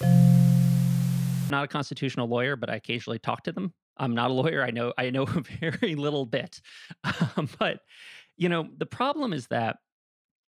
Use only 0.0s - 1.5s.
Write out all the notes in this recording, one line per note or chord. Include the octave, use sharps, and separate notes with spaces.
C3 F3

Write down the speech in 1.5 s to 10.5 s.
not a constitutional lawyer, but I occasionally talk to them I'm not a lawyer. I know I know very little bit, um, but you know the problem is that